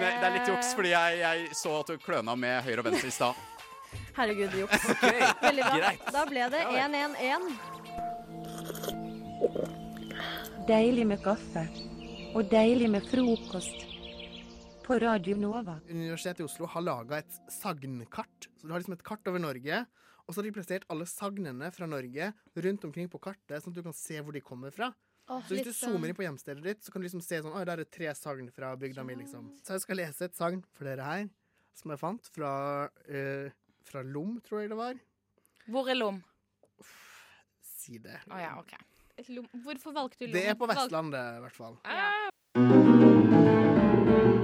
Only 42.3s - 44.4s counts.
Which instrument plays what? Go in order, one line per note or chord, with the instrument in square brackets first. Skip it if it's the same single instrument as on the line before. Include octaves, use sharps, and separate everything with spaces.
[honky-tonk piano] B2 [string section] B3
[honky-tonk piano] G3 C4 D#4
[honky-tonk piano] B2 [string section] A#3
[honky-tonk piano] G3 C4 D#4
A2
E3 A3 D4
[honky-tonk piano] A2 [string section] A3
[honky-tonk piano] E3 A3 D4
[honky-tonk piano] C2 [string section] G#3
[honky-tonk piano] A#2 G3
[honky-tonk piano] C2 [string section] A3
[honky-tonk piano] A#2 G3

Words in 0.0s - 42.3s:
det, det er litt juks, fordi jeg, jeg så at du kløna med høyre og venstre i stad. Herregud, juks. Veldig bra. greit. Da ble det 1-1-1. Deilig med kaffe. Og deilig med frokost. På Radio Nova. Universitetet i Oslo har laga et sagnkart. Så Du har liksom et kart over Norge, og så har de plassert alle sagnene fra Norge rundt omkring på kartet, sånn at du kan se hvor de kommer fra. Så hvis du sånn- zoomer inn på hjemstedet ditt, så kan du liksom se sånn der er tre sagn fra bygda mi, liksom. Så jeg skal lese et sagn for dere her, som jeg fant fra, eh, fra Lom, tror jeg det var. Hvor er Lom? Si det. Oh, ja, OK. Lom- Hvorfor valgte du Lom? Det er på Vestlandet, i hvert fall. Ja.